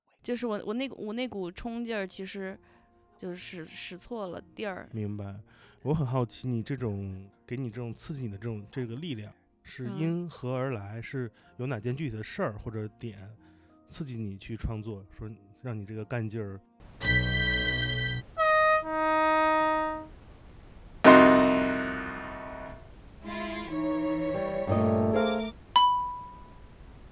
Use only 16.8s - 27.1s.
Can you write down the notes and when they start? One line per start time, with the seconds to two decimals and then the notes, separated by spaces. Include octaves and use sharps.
17.02 B1 G6 B6
18.39 D#5
18.84 D#4
21.05 C2 F2 D#4 F#4 D#5 C6
23.22 G#3 E4 F4
23.69 E3 D#4 C#5
24.34 G3
24.67 G2 A#2 A3 D#5
25.13 G#4 A#4 C5 F5 D6
25.76 B5